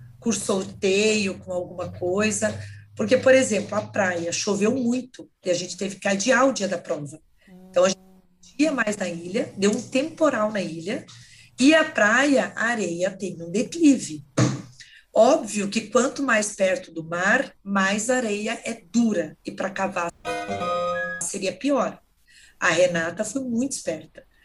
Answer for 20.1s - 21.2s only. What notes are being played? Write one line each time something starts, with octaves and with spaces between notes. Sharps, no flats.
D#4 B4 D#5 F5
G2 F5
F3 D#6
G#6